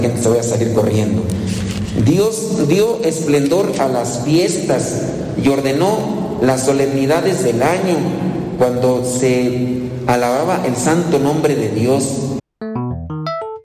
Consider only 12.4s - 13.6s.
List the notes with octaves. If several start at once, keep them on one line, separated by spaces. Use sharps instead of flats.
A3
B2
E2
D#3
E5
A4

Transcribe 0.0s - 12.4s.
gente se vaya a salir corriendo. Dios dio esplendor a las fiestas y ordenó las solemnidades del año cuando se alababa el santo nombre de Dios,